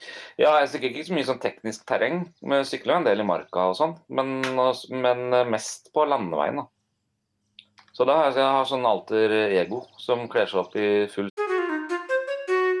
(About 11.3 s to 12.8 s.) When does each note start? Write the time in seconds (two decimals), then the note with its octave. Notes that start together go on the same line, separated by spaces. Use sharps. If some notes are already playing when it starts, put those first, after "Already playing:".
11.37 G#4
11.48 F#4
11.58 F4
11.69 D#4
11.89 F4
12.09 C5
12.27 C#5
12.48 F#4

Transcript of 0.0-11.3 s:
Ja, jeg sykler ikke så mye sånn teknisk terreng, men jeg sykler en del i marka og sånn. Men, men mest på landeveien, da. Så da har jeg, jeg har sånn alter ego som kler seg opp i full